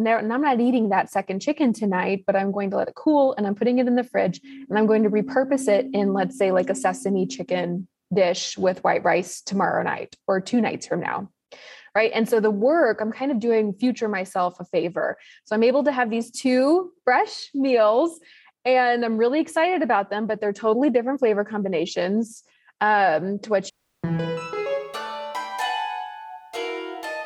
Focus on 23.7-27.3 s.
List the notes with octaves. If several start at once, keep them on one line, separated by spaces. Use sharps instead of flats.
E3
B4
E6
G#4
C#5
A3 D5 F#6
G5 B5
F#5 G#5 A5
E4 F#4 A#4 F5
D#5 A5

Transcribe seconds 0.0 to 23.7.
and I'm not eating that second chicken tonight, but I'm going to let it cool and I'm putting it in the fridge and I'm going to repurpose it in, let's say, like a sesame chicken dish with white rice tomorrow night or two nights from now right? And so the work i'm kind of doing future myself a favor. So i'm able to have these two fresh meals and i'm really excited about them but they're totally different flavor combinations um, to what